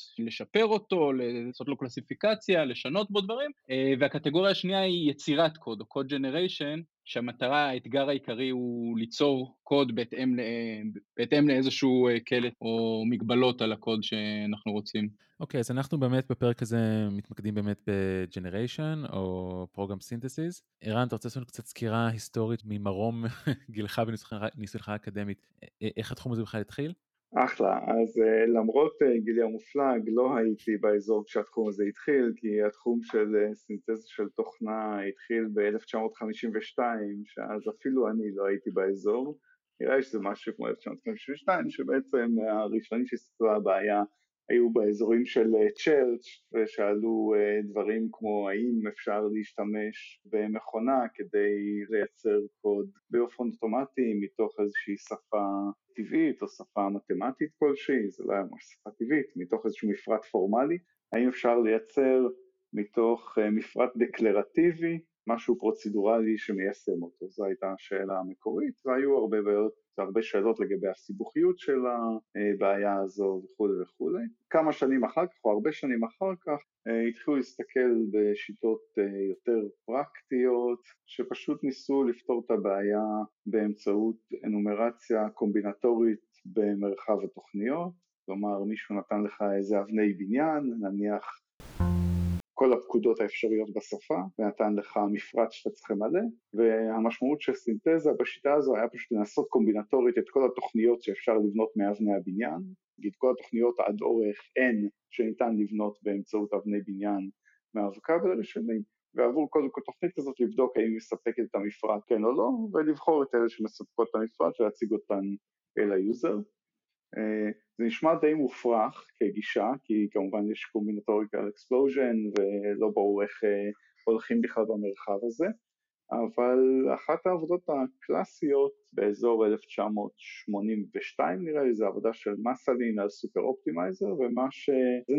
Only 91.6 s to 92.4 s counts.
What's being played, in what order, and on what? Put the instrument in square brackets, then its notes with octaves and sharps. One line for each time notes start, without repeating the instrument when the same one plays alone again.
[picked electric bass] F2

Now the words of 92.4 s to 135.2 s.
כל הפקודות האפשריות בשפה ונתן לך מפרט שאתה צריך למלא והמשמעות של סינתזה בשיטה הזו היה פשוט לנסות קומבינטורית את כל התוכניות שאפשר לבנות מאבני הבניין, נגיד כל התוכניות עד אורך n שניתן לבנות באמצעות אבני בניין מהווקאבלרי שלי ועבור כל, תוכנית כזאת לבדוק האם היא מספקת את המפרט כן או לא ולבחור את אלה שמספקות את המפרט ולהציג אותן על היוזר זה נשמע די מופרך כגישה, כי כמובן יש combinatorical explosion ולא ברור איך אה, הולכים בכלל במרחב הזה, אבל אחת העבודות הקלאסיות באזור 1982 נראה לי זה עבודה של Massalin על superoptimizer ומה שזה